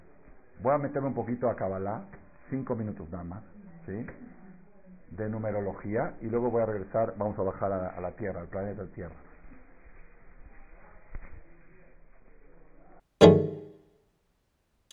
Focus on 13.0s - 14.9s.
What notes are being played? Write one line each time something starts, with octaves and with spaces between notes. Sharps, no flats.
G2 D3 D#3 F#3 G#3 A3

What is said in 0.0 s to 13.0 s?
Voy a meterme un poquito a Kabbalah, cinco minutos nada más. ¿sí? De numerología y luego voy a regresar, vamos a bajar a, la Tierra, al planeta Tierra.